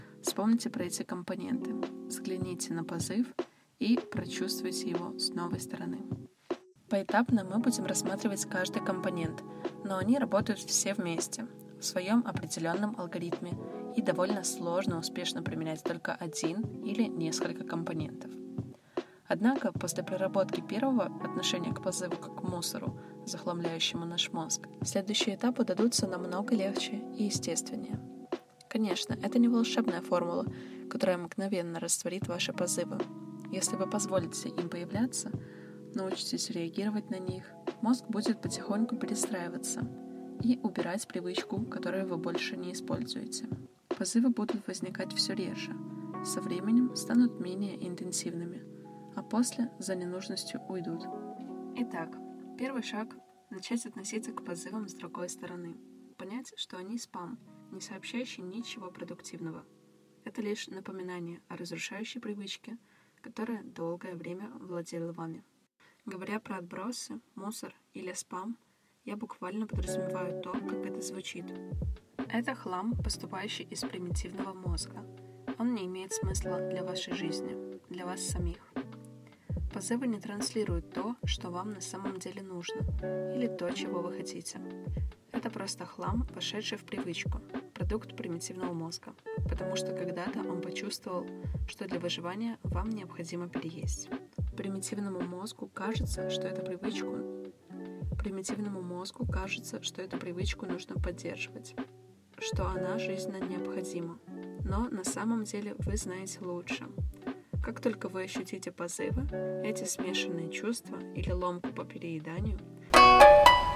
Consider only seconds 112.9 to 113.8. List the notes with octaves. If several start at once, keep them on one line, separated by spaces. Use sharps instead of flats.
B2 F#4
D5 G#5
B5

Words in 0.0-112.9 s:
вспомните про эти компоненты, взгляните на позыв и прочувствуйте его с новой стороны. Поэтапно мы будем рассматривать каждый компонент, но они работают все вместе, в своем определенном алгоритме и довольно сложно успешно применять только один или несколько компонентов. Однако после проработки первого отношения к позыву как к мусору, захламляющему наш мозг, следующие этапы дадутся намного легче и естественнее. Конечно, это не волшебная формула, которая мгновенно растворит ваши позывы. Если вы позволите им появляться, научитесь реагировать на них, мозг будет потихоньку перестраиваться— и убирать привычку, которую вы больше не используете. Позывы будут возникать все реже, со временем станут менее интенсивными, а после за ненужностью уйдут. Итак, первый шаг— начать относиться к позывам с другой стороны. Понять, что они спам, не сообщающий ничего продуктивного. Это лишь напоминание о разрушающей привычке, которая долгое время владела вами. Говоря про отбросы, мусор или спам— я буквально подразумеваю то, как это звучит. Это хлам, поступающий из примитивного мозга. Он не имеет смысла для вашей жизни, для вас самих. Позывы не транслируют то, что вам на самом деле нужно, или то, чего вы хотите. Это просто хлам, вошедший в привычку, продукт примитивного мозга, потому что когда-то он почувствовал, что для выживания вам необходимо переесть. Примитивному мозгу кажется, что эту привычку Примитивному мозгу кажется, что эту привычку нужно поддерживать, что она жизненно необходима. Но на самом деле вы знаете лучше. Как только вы ощутите позывы, эти смешанные чувства или ломку по перееданию,